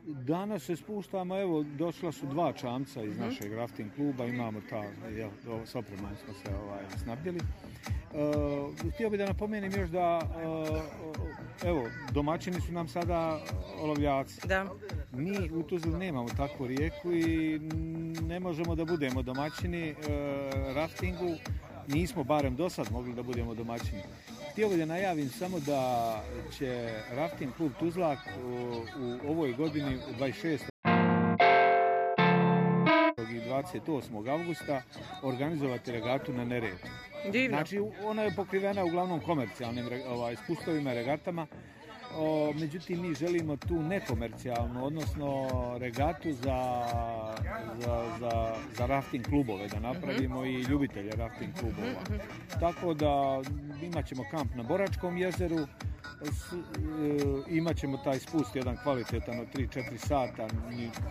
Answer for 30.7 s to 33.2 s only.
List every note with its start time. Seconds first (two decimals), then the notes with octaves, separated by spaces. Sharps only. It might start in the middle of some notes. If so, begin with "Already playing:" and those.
30.85 F2 G#2 F3 A#3
31.40 G4 A4 C5 F5
32.18 C#2 F3 A4
32.86 D#4 E4